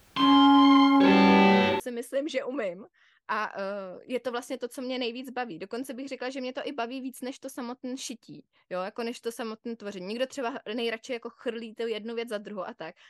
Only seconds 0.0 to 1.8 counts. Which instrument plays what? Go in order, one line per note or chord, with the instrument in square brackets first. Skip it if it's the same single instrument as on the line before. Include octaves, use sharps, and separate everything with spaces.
[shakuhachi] C#4 [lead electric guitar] C6
[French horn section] G3 F#4 B4 [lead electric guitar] C#5 A5